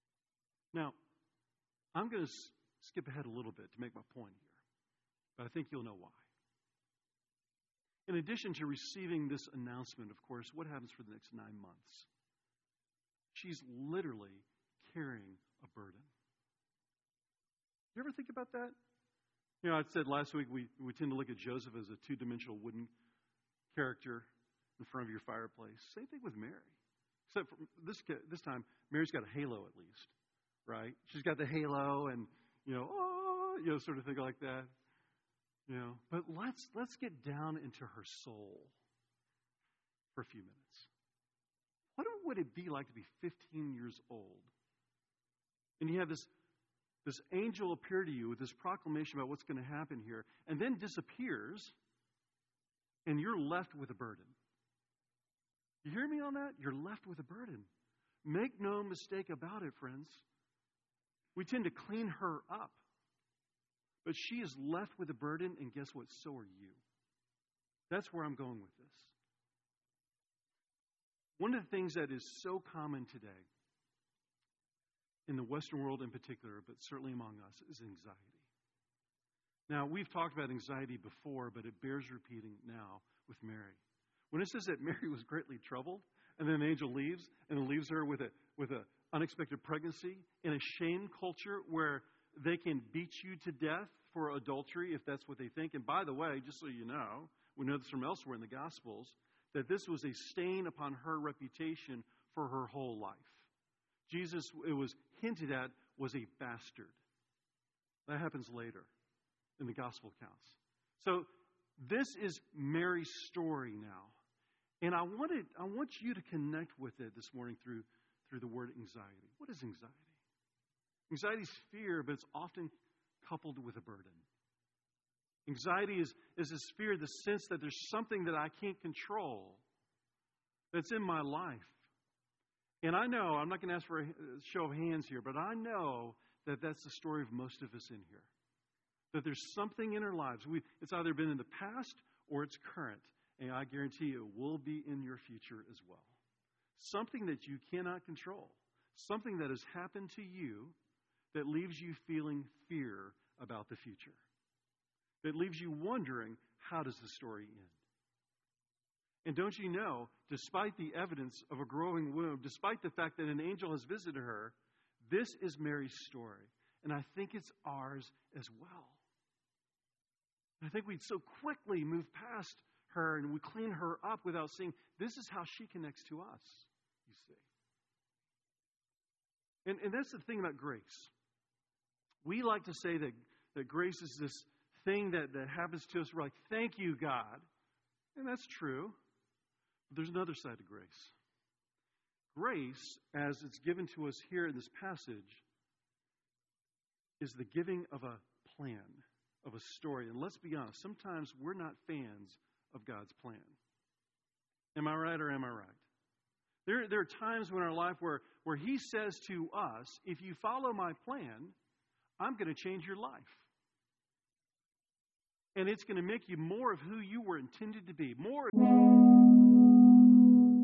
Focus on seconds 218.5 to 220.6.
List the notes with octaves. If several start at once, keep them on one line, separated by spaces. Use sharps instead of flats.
G#3 B3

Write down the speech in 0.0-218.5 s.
Now, I'm going to skip ahead a little bit to make my point here, but I think you'll know why. In addition to receiving this announcement, of course, what happens for the next nine months? She's literally carrying a burden. You ever think about that? You know, I said last week we, we tend to look at Joseph as a two dimensional wooden character in front of your fireplace. Same thing with Mary. Except for this, this time, Mary's got a halo at least, right? She's got the halo and, you know, oh, you know, sort of thing like that. You know, but let's let's get down into her soul for a few minutes. What would it be like to be 15 years old? And you have this this angel appear to you with this proclamation about what's going to happen here, and then disappears, and you're left with a burden. You hear me on that? You're left with a burden. Make no mistake about it, friends. We tend to clean her up. But she is left with a burden, and guess what? So are you. That's where I'm going with this. One of the things that is so common today in the Western world in particular, but certainly among us, is anxiety. Now, we've talked about anxiety before, but it bears repeating now with Mary. When it says that Mary was greatly troubled, and then the angel leaves, and leaves her with a with an unexpected pregnancy in a shame culture where they can beat you to death for adultery if that's what they think. And by the way, just so you know, we know this from elsewhere in the Gospels, that this was a stain upon her reputation for her whole life. Jesus, it was hinted at, was a bastard. That happens later in the Gospel accounts. So this is Mary's story now. And I wanted, I want you to connect with it this morning through, through the word anxiety. What is anxiety? Anxiety is fear, but it's often coupled with a burden. Anxiety is, is this fear, the sense that there's something that I can't control that's in my life. And I know, I'm not going to ask for a show of hands here, but I know that that's the story of most of us in here. That there's something in our lives. We, it's either been in the past or it's current. And I guarantee you, it will be in your future as well. Something that you cannot control. Something that has happened to you that leaves you feeling fear about the future. That leaves you wondering, how does the story end? And don't you know, despite the evidence of a growing womb, despite the fact that an angel has visited her, this is Mary's story. And I think it's ours as well. I think we'd so quickly move past her and we clean her up without seeing this is how she connects to us, you see. And, and that's the thing about grace. We like to say that, that grace is this thing that, that happens to us. We're like, thank you, God. And that's true. But there's another side to grace. Grace, as it's given to us here in this passage, is the giving of a plan, of a story. And let's be honest, sometimes we're not fans of God's plan. Am I right or am I right? There, there are times in our life where, where He says to us, if you follow my plan, I'm going to change your life. And it's going to make you more of who you were intended to be, more